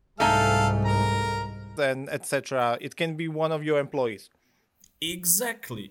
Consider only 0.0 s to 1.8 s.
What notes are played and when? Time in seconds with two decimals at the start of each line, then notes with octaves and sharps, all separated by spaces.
0.20 C2 G#2 A3 D#4 A4 F5 G#5
0.85 A#4 A#5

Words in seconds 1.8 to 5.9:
and etc it can be one of your employees exactly